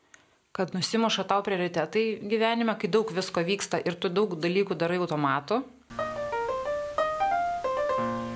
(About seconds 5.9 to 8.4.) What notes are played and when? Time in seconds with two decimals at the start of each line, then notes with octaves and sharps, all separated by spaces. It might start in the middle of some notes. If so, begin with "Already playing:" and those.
Already playing: A#2
5.99 D#5
6.16 D5
6.32 A#4
6.49 C5
6.65 D5
6.98 D#5
7.20 G5
7.31 F5
7.64 C5
7.77 D5
7.89 C5
7.98 A#2